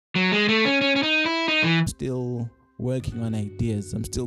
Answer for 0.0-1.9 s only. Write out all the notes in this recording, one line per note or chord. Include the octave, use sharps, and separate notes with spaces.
F#3
G#3
A3
C#4
C#4
C#4
D#4
E4
D#4
E3